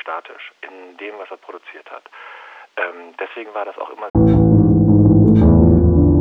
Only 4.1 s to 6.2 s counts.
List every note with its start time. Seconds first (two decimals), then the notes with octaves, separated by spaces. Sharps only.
4.15 A1
4.34 A1
4.51 G#2
4.69 A1
4.88 G#2
5.05 A1
5.24 A3
5.41 E2
5.59 F3
5.78 E2
5.95 D3